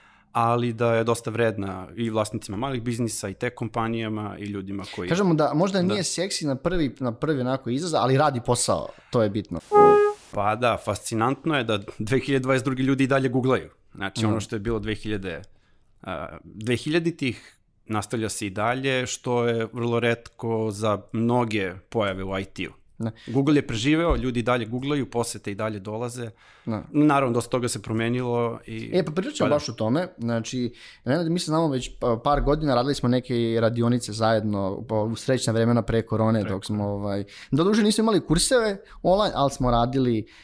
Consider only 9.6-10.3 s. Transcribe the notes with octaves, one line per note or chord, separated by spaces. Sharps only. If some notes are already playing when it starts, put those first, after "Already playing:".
F#2 D#3 F#3 B3 G#4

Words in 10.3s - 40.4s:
Pa da, fascinantno je da 2022. ljudi i dalje googlaju. Znači mm. ono što je bilo 2000, uh, 2000-ih nastavlja se i dalje, što je vrlo redko za mnoge pojave u IT-u. Ne. Google je preživeo, ljudi dalje googlaju, posete i dalje dolaze. Ne. Naravno, dosta toga se promenilo. I... E, pa pričat ćemo pa, baš o tome. Znači, ne, mi se znamo već par godina, radili smo neke radionice zajedno u srećna vremena pre korone, Preko. dok smo, ovaj, doduže nismo imali kurseve online, ali smo radili